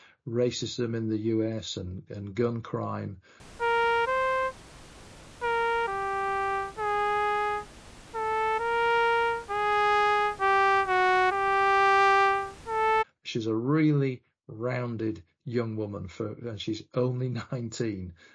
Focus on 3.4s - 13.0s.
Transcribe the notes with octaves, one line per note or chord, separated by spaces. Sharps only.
A#4
C5
A#4
G4
G#4
A4
A#4
G#4
G4
F#4
G4
A4